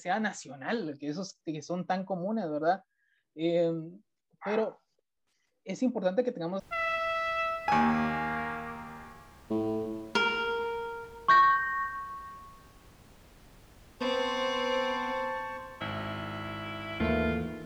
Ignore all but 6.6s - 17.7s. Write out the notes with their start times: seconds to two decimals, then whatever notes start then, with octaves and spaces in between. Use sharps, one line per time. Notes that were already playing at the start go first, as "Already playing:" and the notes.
6.72 E5
7.68 D#2 A#3 G#5
9.50 A2
10.15 A#4
11.28 C#6 G6 A#6
14.01 B3 C4 C5 A5 C#6
15.81 G#1 E4
17.00 D#2 E3 A3 A#3 E4 F4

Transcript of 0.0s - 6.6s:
sea nacional, que esos que son tan comunes, ¿verdad? Em, pero es importante que tengamos